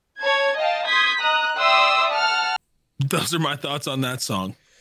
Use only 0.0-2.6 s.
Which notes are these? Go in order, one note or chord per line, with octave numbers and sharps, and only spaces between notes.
C#5 A5 G#6
D#5 F5 G5 A5
C6 D#6 G6 G#6 B6
D#5 A#5 D#6 F#6
D5 E5 G5 C6 D#6 E6
F#5 A5 F6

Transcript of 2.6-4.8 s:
Those are my thoughts on that song.